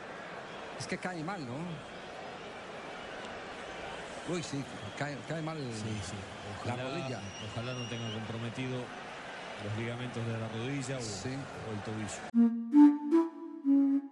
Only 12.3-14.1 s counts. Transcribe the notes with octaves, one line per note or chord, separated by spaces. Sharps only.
A#3
D4
E4
C#4